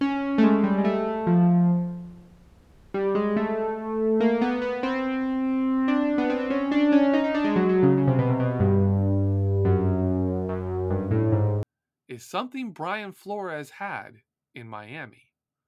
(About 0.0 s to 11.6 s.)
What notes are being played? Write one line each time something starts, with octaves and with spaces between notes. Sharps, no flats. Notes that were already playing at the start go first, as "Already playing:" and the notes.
C#4
A3
G#3
G3
G#3
A3
F3
G3
G#3
A3
A#3
B3
B3
C4
D4
B3
C4
C#4
D4
C#4
D#4
D#4
D4
G#3
F#3
F#3
C#3
C#3
C3
B2
C3
B2
G2
F#2
F#2
G2
A2
G#2